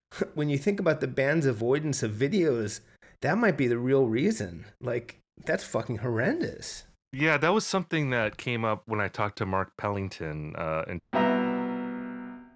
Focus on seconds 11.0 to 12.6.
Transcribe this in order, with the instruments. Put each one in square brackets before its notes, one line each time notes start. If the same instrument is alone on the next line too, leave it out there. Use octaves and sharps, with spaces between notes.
[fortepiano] C2 B2 B3 E5 A#5